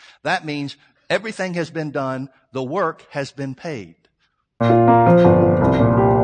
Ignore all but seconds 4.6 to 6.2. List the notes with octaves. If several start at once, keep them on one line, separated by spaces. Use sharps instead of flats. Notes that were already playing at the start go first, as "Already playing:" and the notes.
Already playing: A#2
F4
A#3
F3
G1
F3
C2
A#2
G4